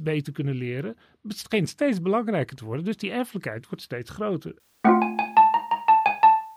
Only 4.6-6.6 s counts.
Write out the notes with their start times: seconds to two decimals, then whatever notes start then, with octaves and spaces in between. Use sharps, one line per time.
4.84 A3 C4 F4 F#5
5.02 G#5
5.19 G#5
5.37 A5
5.54 A#5
5.71 A#5
5.88 A5
6.06 G#5
6.23 A5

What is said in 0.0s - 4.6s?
beter kunnen leren, begint steeds belangrijker te worden. Dus die erfelijkheid wordt steeds groter.